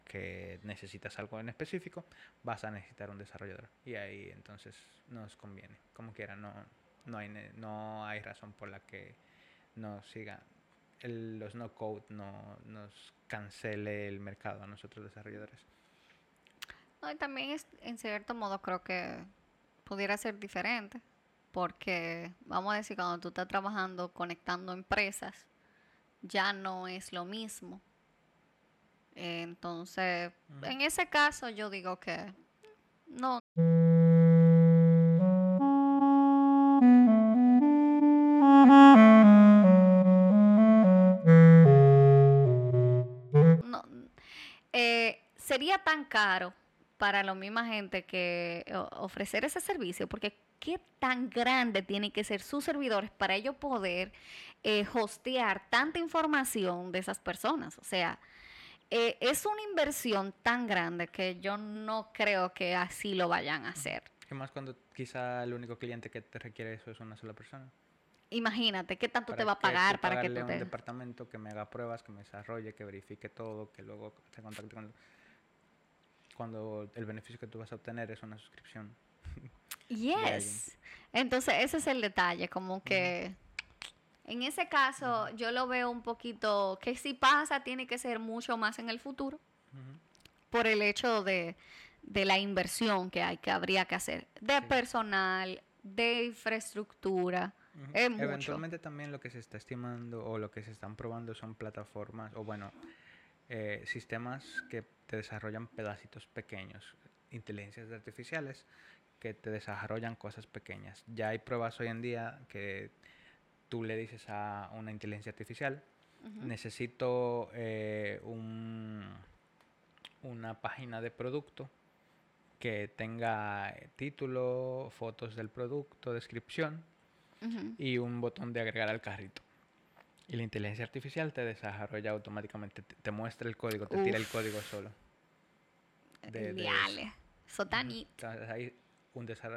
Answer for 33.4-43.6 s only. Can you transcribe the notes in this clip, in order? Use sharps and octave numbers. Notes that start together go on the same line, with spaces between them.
E3
F#3
C#4
C#4
B3
A3
B3
D4
D4
C#4
B3
C#4
A3
G#3
F#3
F#3
G#3
A3
F#3
E3
C#3
B2
B2
D3
E3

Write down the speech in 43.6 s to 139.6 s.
no, eh, sería tan caro para la misma gente que o- ofrecer ese servicio, porque qué tan grande tienen que ser sus servidores para ellos poder eh, hostear tanta información de esas personas. O sea, eh, es una inversión tan grande que yo no creo que así lo vayan a hacer. ¿Qué más cuando quizá el único cliente que te requiere eso es una sola persona? Imagínate qué tanto te ¿Para va a pagar para que tú a un te... departamento que me haga pruebas, que me desarrolle, que verifique todo, que luego se contacte con... Cuando el beneficio que tú vas a obtener es una suscripción. Yes. Entonces, ese es el detalle, como que en ese caso yo lo veo un poquito que si pasa tiene que ser mucho más en el futuro por el hecho de, de la inversión que hay que habría que hacer de Sí. personal, de infraestructura, es mucho. Eventualmente también lo que se está estimando o lo que se están probando son plataformas o bueno, eh, sistemas que te desarrollan pedacitos pequeños, inteligencias artificiales que te desarrollan cosas pequeñas. Ya hay pruebas hoy en día que tú le dices a una inteligencia artificial, necesito eh, un, una página de producto que tenga título, fotos del producto, descripción y un botón de agregar al carrito. Y la inteligencia artificial te desarrolla automáticamente, te, te muestra el código, te tira el código solo. de- de eso. Eso tan. Entonces ahí un